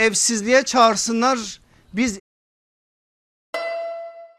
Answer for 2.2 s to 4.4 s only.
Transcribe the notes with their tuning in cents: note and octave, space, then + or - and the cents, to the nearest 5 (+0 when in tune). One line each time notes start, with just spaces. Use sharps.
E5 +30